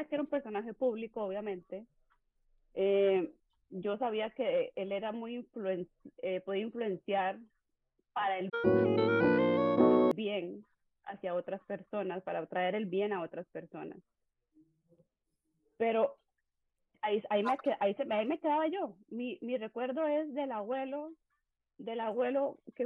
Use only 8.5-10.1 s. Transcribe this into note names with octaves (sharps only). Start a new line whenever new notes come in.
A#4
A2 F#3 A#3 C#4 F#4 B4
G#4
A4
A#4
F3 A#3 D4 B4
C5
C#5
F#3 B3 D#4 F#4 A4 C#5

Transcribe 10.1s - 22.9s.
bien hacia otras personas, para traer el bien a otras personas. Pero ahí, ahí, me, ahí, se, ahí me quedaba yo. Mi, mi recuerdo es del abuelo, del abuelo que